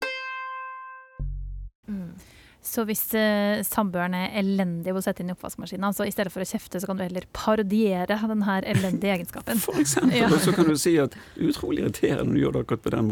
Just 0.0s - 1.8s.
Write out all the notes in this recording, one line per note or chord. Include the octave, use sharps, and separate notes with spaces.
C5
F#1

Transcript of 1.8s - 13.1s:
Mm. Så hvis eh, samboeren er elendig på å sette inn i oppvaskmaskinen, så i stedet for å kjefte, så kan du heller parodiere den her elendige egenskapen? For eksempel. Ja. Og så kan du si at utrolig irriterende når du gjør det akkurat på den